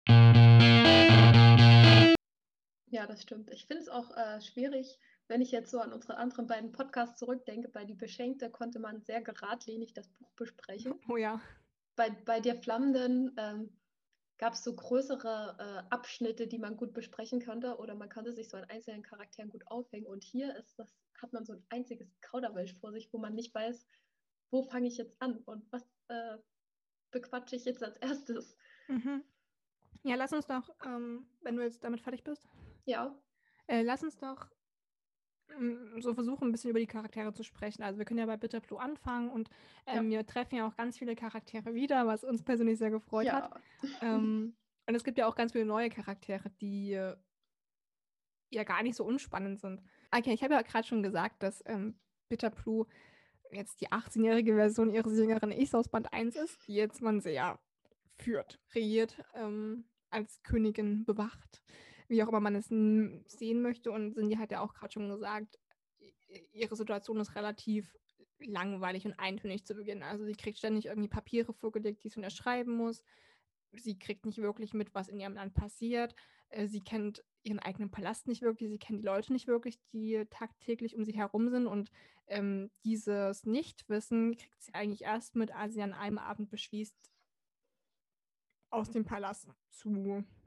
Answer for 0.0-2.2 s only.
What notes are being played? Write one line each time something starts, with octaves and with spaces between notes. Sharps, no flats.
A#2
A#2
A#3
E4
A#2
A#2
A#2
E4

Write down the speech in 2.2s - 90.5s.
Ja, das stimmt. Ich finde es auch äh, schwierig, wenn ich jetzt so an unsere anderen beiden Podcasts zurückdenke. Bei Die Beschenkte konnte man sehr geradlinig das Buch besprechen. Oh ja. Bei, bei Der Flammenden ähm, gab es so größere äh, Abschnitte, die man gut besprechen konnte oder man konnte sich so an einzelnen Charakteren gut aufhängen. Und hier ist das, hat man so ein einziges Kauderwelsch vor sich, wo man nicht weiß, wo fange ich jetzt an und was äh, bequatsche ich jetzt als erstes. Mhm. Ja, lass uns doch, ähm, wenn du jetzt damit fertig bist. Ja. Äh, lass uns doch ähm, so versuchen, ein bisschen über die Charaktere zu sprechen. Also wir können ja bei Bitter Blue anfangen und ähm, ja. wir treffen ja auch ganz viele Charaktere wieder, was uns persönlich sehr gefreut ja. hat. Ähm, und es gibt ja auch ganz viele neue Charaktere, die äh, ja gar nicht so unspannend sind. Okay, ich habe ja gerade schon gesagt, dass ähm, Bitter Blue jetzt die 18-jährige Version ihres jüngeren Ichs aus Band 1 ist, die jetzt man sehr führt, regiert, ähm, als Königin bewacht, wie auch immer man es sehen möchte. Und Cindy hat ja auch gerade schon gesagt, ihre Situation ist relativ langweilig und eintönig zu Beginn. Also sie kriegt ständig irgendwie Papiere vorgelegt, die sie unterschreiben muss. Sie kriegt nicht wirklich mit, was in ihrem Land passiert. Äh, sie kennt ihren eigenen Palast nicht wirklich, sie kennt die Leute nicht wirklich, die tagtäglich um sie herum sind. Und ähm, dieses Nichtwissen kriegt sie eigentlich erst mit, als sie an einem Abend beschließt, aus dem Palast zu